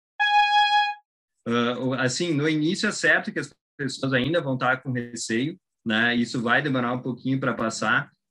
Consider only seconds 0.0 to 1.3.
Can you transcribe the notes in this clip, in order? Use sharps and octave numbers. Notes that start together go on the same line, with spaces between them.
G#5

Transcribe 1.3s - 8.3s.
Uh, assim, no início é certo que as pessoas ainda vão estar com receio, né? Isso vai demorar um pouquinho para passar.